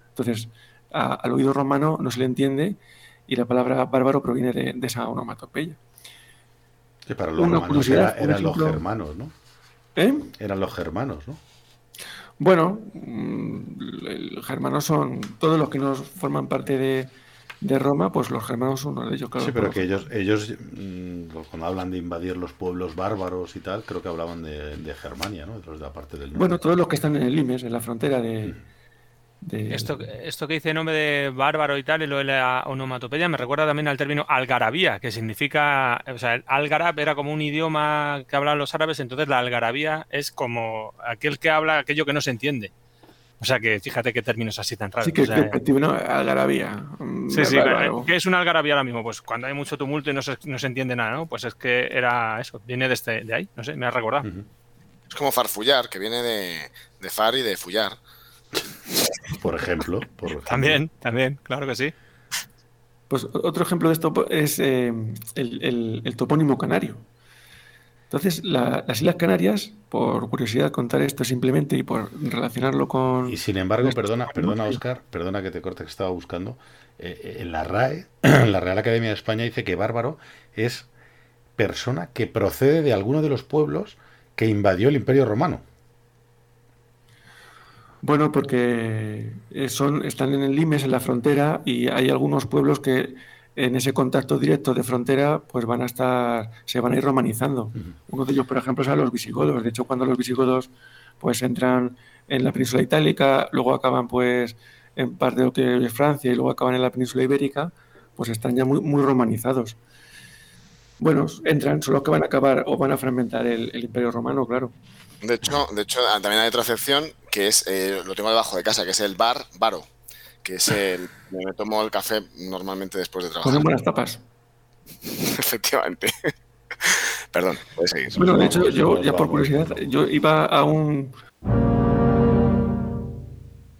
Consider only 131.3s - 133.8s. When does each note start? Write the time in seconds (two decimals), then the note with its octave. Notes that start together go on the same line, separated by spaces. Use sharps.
131.44 F1 A#1 C#3 G3 A#3